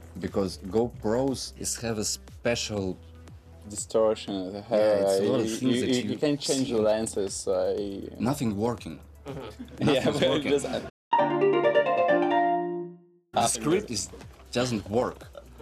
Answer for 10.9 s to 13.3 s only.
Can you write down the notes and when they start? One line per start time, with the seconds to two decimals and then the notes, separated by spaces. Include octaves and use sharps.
11.13 A#5
11.19 D3 A#3 D4 F4 D5 G5
11.30 F4
11.41 G4
11.53 F4 A#4
11.63 A#4 D5
11.75 A#4 D5
11.86 C5 F5
11.98 C5 F5
12.08 F3 D4 F4 D5 G5
12.22 G5
12.31 F5 A#5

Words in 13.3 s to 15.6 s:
the script is doesn't work.